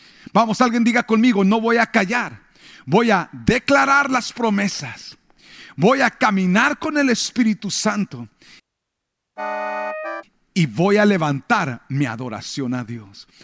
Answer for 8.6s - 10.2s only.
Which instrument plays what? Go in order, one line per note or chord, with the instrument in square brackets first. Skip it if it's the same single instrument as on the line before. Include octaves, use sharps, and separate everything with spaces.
[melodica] G#3 D4 F#5 [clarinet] D#5
[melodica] E4 D5 G5